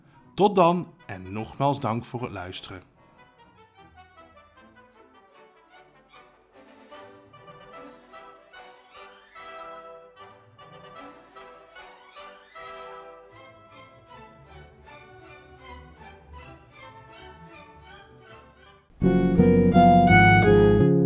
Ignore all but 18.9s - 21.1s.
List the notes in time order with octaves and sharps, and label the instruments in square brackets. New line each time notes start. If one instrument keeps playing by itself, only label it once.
[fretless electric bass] F#1 F#2 F3 [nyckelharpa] F#4
[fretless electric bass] F#1 F#2 F3 B3 [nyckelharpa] A#4
[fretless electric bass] F#1 F#2 F3 B3 [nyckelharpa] F5
[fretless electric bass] G#1 G#2 F3 [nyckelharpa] F#5
[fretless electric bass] G#1 G#2 F3 [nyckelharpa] G#4
[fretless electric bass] C#3 F3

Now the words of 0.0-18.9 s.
Tot dan en nogmaals dank voor het luisteren.